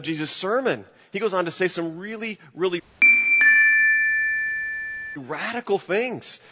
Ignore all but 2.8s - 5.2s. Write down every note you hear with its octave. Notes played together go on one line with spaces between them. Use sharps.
D7
A6